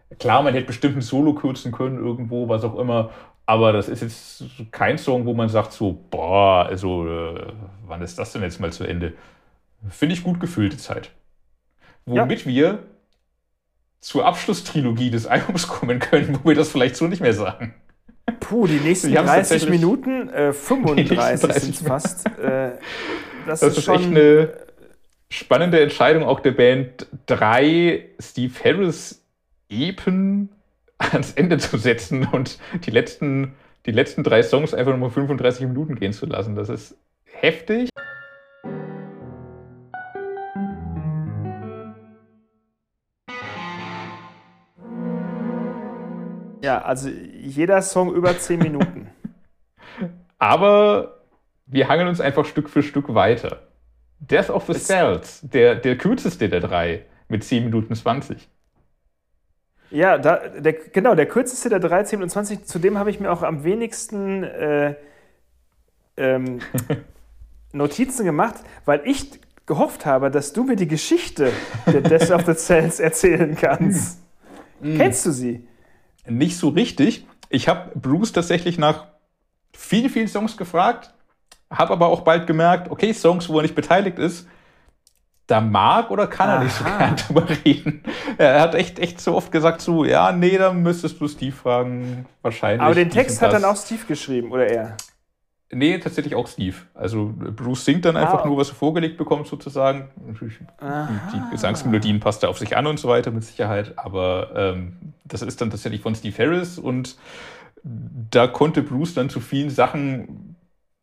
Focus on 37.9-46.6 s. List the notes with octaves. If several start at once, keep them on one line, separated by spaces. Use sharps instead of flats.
C#5 F6 A6
D#3 G3 B3 C#4
E1
F#5
G4
G5
G3
E2
D#3
G#2
F#4
A3
B3
G#2 C#4
F3
A2 F3
F3 G#3 A#3 B3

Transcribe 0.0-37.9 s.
Klar, man hätte bestimmt ein Solo kürzen können irgendwo, was auch immer. Aber das ist jetzt kein Song, wo man sagt so, boah, also äh, wann ist das denn jetzt mal zu Ende? Finde ich gut gefüllte Zeit. Womit ja. wir zur Abschlusstrilogie des Albums kommen können, wo wir das vielleicht so nicht mehr sagen. Puh, die nächsten 30 Minuten, äh, 35 sind es fast. Äh, das, das, ist, ist echt eine spannende Entscheidung auch der Band, drei Steve Harris Epen ans Ende zu setzen und die letzten, die letzten drei Songs einfach nochmal 35 Minuten gehen zu lassen. Das ist heftig.